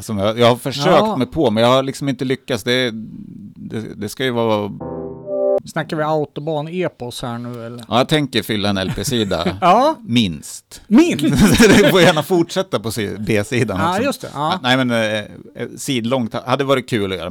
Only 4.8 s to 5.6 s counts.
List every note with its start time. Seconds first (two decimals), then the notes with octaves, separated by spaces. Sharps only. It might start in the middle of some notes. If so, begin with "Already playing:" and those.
Already playing: E2 C3 E3
5.26 C4 G4 D5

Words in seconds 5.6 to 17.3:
Snackar vi autobahn-epos här nu eller? Ja, jag tänker fylla en LP-sida. Ja, Minst. min! det får gärna fortsätta på B-sidan Ja, också. just det. Ja. Nej, men eh, eh, sidlångt hade varit kul att göra.